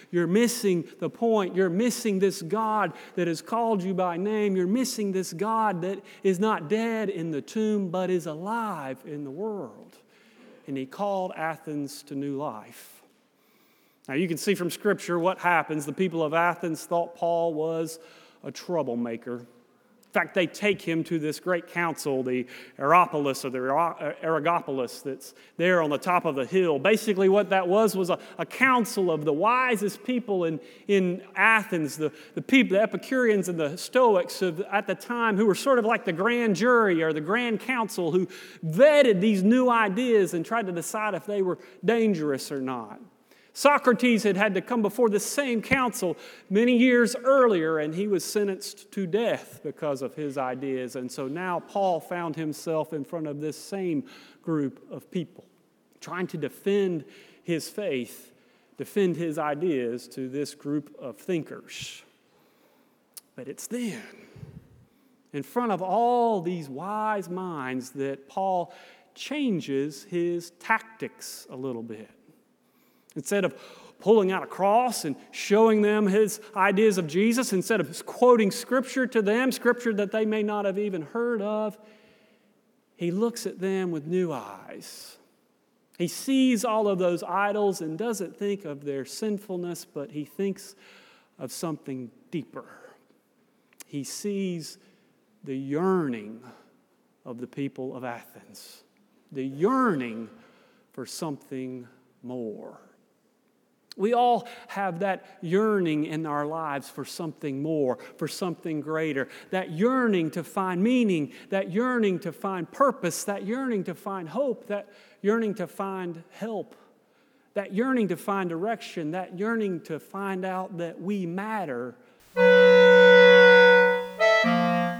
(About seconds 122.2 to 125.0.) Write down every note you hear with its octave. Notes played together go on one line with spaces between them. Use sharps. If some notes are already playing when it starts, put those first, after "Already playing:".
F#3 B4
A4 D#5 E5
F3 A#3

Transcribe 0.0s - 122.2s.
You're missing the point. You're missing this God that has called you by name. You're missing this God that is not dead in the tomb, but is alive in the world. And he called Athens to new life. Now, you can see from Scripture what happens. The people of Athens thought Paul was a troublemaker fact, they take him to this great council, the Acropolis or the Areopagus that's there on the top of the hill. Basically, what that was was a, a council of the wisest people in, in Athens, the, the people, the Epicureans and the Stoics of, at the time, who were sort of like the grand jury or the grand council who vetted these new ideas and tried to decide if they were dangerous or not. Socrates had had to come before the same council many years earlier, and he was sentenced to death because of his ideas. And so now Paul found himself in front of this same group of people, trying to defend his faith, defend his ideas to this group of thinkers. But it's then, in front of all these wise minds, that Paul changes his tactics a little bit. Instead of pulling out a cross and showing them his ideas of Jesus, instead of quoting scripture to them, scripture that they may not have even heard of, he looks at them with new eyes. He sees all of those idols and doesn't think of their sinfulness, but he thinks of something deeper. He sees the yearning of the people of Athens, the yearning for something more. We all have that yearning in our lives for something more, for something greater. That yearning to find meaning, that yearning to find purpose, that yearning to find hope, that yearning to find help, that yearning to find direction, that yearning to find out that we matter